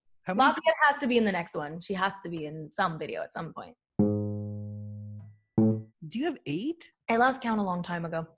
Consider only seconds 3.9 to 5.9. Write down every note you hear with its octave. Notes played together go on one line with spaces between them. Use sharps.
G#2
A2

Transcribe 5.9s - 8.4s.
do you have eight? I lost count a long time ago.